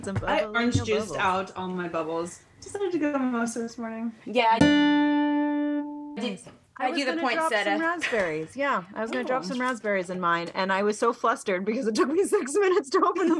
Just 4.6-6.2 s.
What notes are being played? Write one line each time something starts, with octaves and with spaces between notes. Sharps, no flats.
D4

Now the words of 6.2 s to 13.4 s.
did. I, was do the gonna point drop some raspberries. Yeah, I was going to drop Oh. some raspberries in mine, and I was so flustered because it took me six minutes to open the